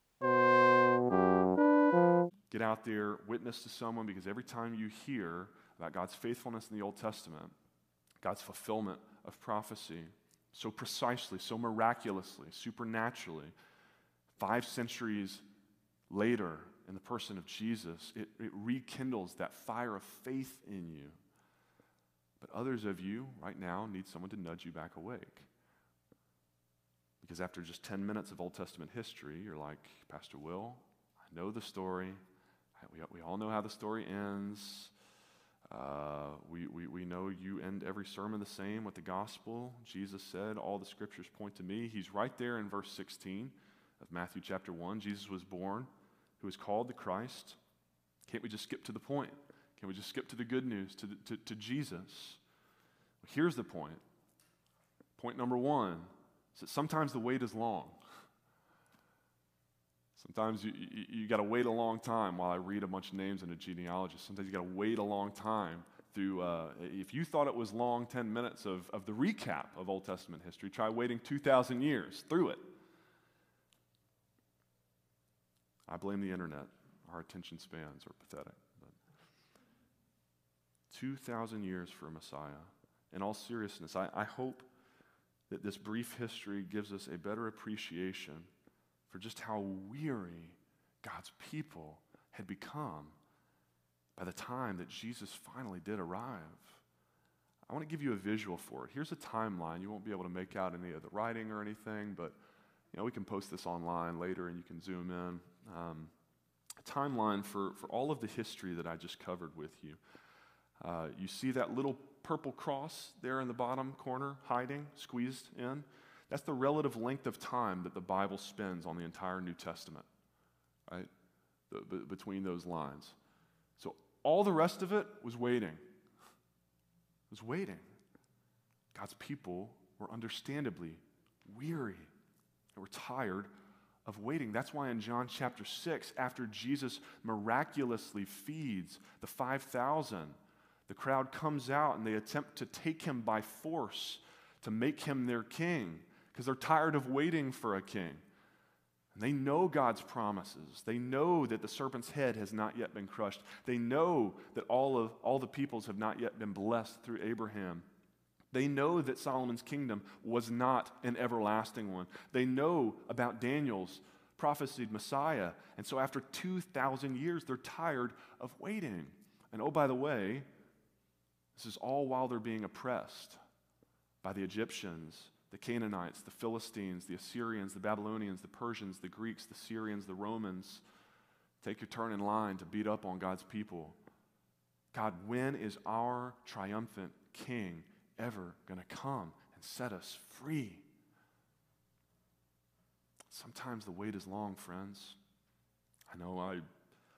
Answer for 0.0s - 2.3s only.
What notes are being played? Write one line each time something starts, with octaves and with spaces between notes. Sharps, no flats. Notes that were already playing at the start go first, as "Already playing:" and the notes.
B2 C5
F#2 G4
D4 B4
F3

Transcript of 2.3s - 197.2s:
get out there, witness to someone, because every time you hear about God's faithfulness in the Old Testament, God's fulfillment of prophecy, so precisely, so miraculously, supernaturally, five centuries later, in the person of Jesus, it, it rekindles that fire of faith in you. But others of you right now need someone to nudge you back awake. Because after just 10 minutes of Old Testament history, you're like, Pastor Will, I know the story. We, we all know how the story ends. Uh, we, we, we know you end every sermon the same with the gospel. Jesus said, All the scriptures point to me. He's right there in verse 16 of Matthew chapter 1. Jesus was born who is called the Christ. Can't we just skip to the point? Can we just skip to the good news, to, the, to, to Jesus? Well, here's the point. Point number one is that sometimes the wait is long. Sometimes you, you, you got to wait a long time while I read a bunch of names in a genealogy. Sometimes you got to wait a long time through, uh, if you thought it was long 10 minutes of, of the recap of Old Testament history, try waiting 2,000 years through it. I blame the internet. Our attention spans are pathetic. But 2,000 years for a Messiah. In all seriousness, I, I hope that this brief history gives us a better appreciation for just how weary God's people had become by the time that Jesus finally did arrive. I want to give you a visual for it. Here's a timeline. You won't be able to make out any of the writing or anything, but you know, we can post this online later and you can zoom in um, timeline for, for all of the history that I just covered with you. Uh, you see that little purple cross there in the bottom corner, hiding, squeezed in? That's the relative length of time that the Bible spends on the entire New Testament, right? The, b- between those lines. So all the rest of it was waiting. It was waiting. God's people were understandably weary. They were tired of waiting. That's why in John chapter 6, after Jesus miraculously feeds the 5,000, the crowd comes out and they attempt to take him by force to make him their king because they're tired of waiting for a king. And they know God's promises. They know that the serpent's head has not yet been crushed. They know that all of all the peoples have not yet been blessed through Abraham. They know that Solomon's kingdom was not an everlasting one. They know about Daniel's prophesied Messiah. And so after 2,000 years, they're tired of waiting. And oh, by the way, this is all while they're being oppressed by the Egyptians, the Canaanites, the Philistines, the Assyrians, the Babylonians, the Persians, the Greeks, the Syrians, the Romans. Take your turn in line to beat up on God's people. God, when is our triumphant king ever going to come and set us free. Sometimes the wait is long, friends. I know I've